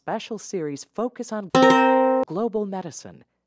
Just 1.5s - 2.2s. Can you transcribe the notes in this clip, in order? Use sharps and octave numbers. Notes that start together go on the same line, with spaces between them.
C4
A#4
C5